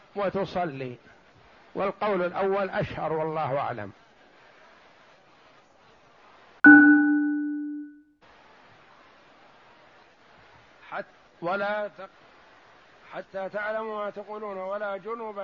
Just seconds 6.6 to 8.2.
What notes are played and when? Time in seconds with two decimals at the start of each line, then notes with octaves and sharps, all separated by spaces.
6.64 D4 F#6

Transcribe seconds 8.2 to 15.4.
حتى ولا حتى تعلموا ما تقولون ولا جنبا